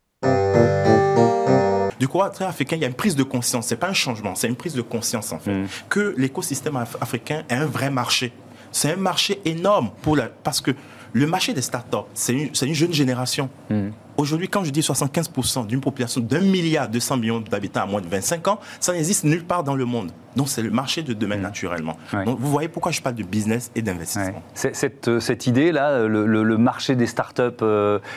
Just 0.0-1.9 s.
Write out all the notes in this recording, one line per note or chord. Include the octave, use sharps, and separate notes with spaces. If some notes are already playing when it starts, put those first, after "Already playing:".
G2 C3
A#2 D3
A2 G3
A#2 A#3
G2 C3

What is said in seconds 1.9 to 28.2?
Du côté africain, il y a une prise de conscience. C'est pas un changement, c'est une prise de conscience en fait mm. que l'écosystème africain est un vrai marché. C'est un marché énorme pour la, parce que le marché des startups, c'est une, une jeune génération. Hmm. Aujourd'hui, quand je dis 75% d'une population d'un milliard 200 millions d'habitants à moins de 25 ans, ça n'existe nulle part dans le monde. Donc c'est le marché de demain mmh. naturellement. Donc vous voyez pourquoi je parle de business et d'investissement. Cette, euh, cette idée-là, le, marché des startups, euh,